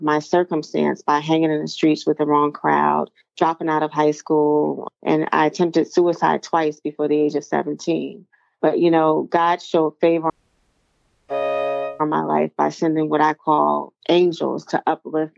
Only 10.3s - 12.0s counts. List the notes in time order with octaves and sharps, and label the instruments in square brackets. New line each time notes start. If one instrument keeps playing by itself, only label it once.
[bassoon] C#3 [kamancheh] D#5